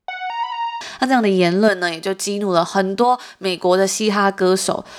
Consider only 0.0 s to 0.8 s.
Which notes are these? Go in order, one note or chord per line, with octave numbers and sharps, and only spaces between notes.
F#5
A#5
B5
A#5